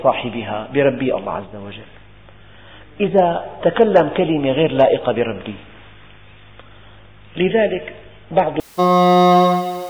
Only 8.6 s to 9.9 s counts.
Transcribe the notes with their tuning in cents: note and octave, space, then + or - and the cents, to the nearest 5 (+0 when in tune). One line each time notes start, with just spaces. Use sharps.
F3 +45